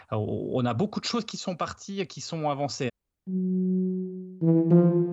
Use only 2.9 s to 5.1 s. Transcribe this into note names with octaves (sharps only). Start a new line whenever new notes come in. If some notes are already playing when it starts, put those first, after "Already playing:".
F#3
E3
F3